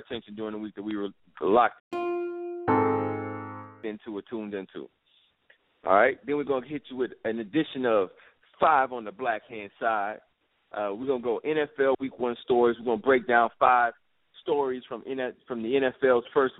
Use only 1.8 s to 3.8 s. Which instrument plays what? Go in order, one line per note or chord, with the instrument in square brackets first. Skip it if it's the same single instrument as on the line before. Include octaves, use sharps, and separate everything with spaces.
[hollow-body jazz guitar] F4
[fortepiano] G#2 C4 A4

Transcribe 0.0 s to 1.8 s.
attention during the week that we were locked